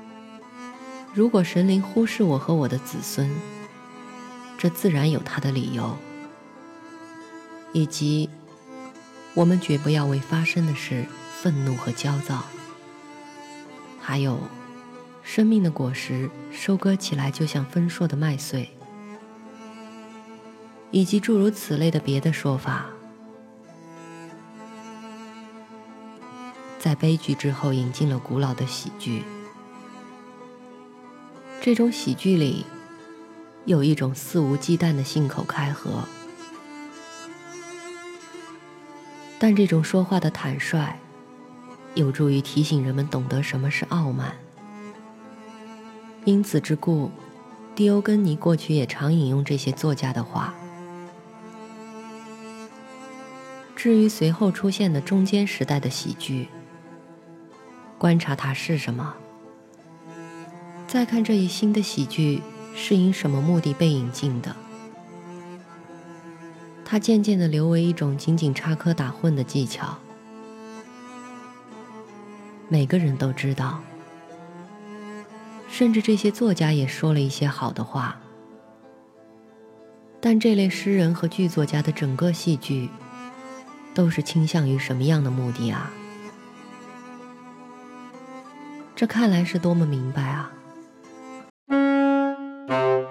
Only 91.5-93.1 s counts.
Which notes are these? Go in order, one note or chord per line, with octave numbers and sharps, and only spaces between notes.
C#4
C3